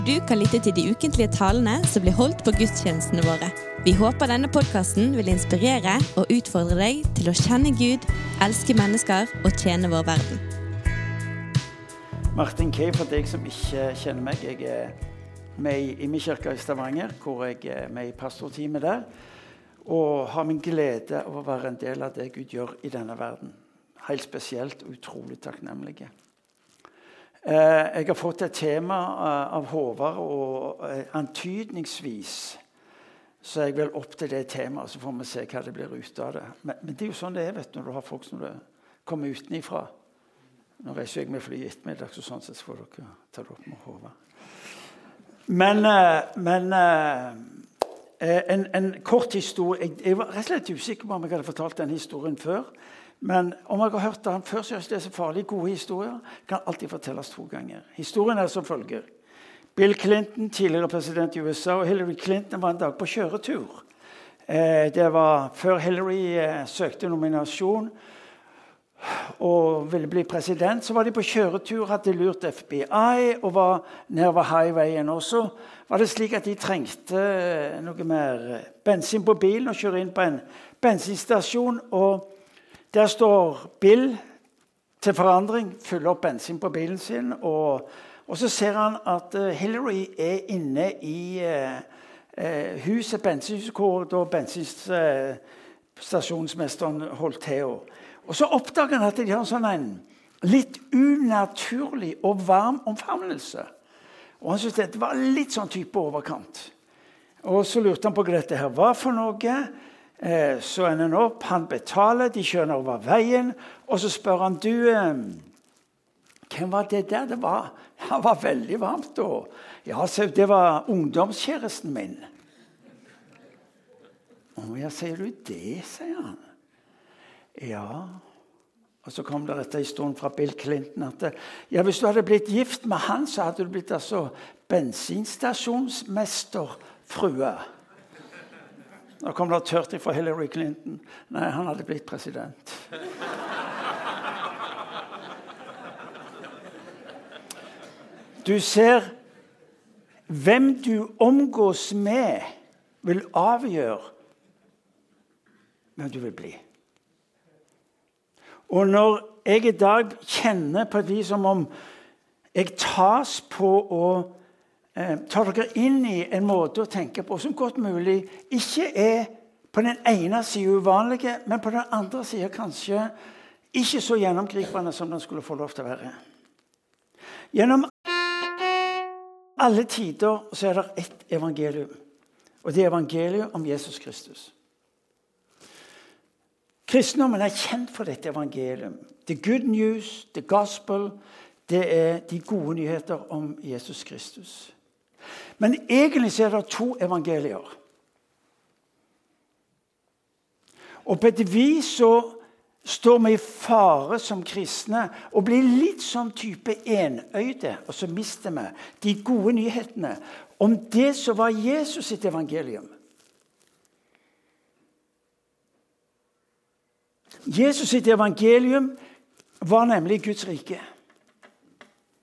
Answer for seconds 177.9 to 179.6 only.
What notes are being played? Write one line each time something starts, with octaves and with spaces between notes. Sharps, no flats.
F4
F#4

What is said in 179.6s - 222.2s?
alle tider så er det ett evangelium, og det er evangeliet om Jesus Kristus. Kristendommen er kjent for dette evangelium. The good news, the gospel, det er de gode nyheter om Jesus Kristus. Men egentlig så er det to evangelier. Og på et vis så står vi i fare som kristne og blir litt sånn type enøyde. Og så mister vi de gode nyhetene om det som var Jesus sitt evangelium. Jesus sitt evangelium var nemlig Guds rike.